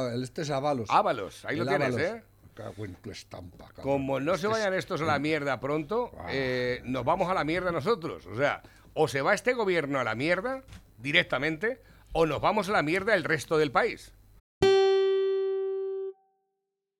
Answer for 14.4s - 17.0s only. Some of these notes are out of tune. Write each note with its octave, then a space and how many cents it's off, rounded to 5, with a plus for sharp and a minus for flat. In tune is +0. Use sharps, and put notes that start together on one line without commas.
G4 -25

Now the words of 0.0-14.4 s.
este es Ábalos. Ábalos, ahí lo tienes. ¿eh? En tu estampa. Como no se vayan estos a la mierda pronto, eh, nos vamos a la mierda nosotros. O sea, o se va este gobierno a la mierda directamente, o nos vamos a la mierda el resto del país.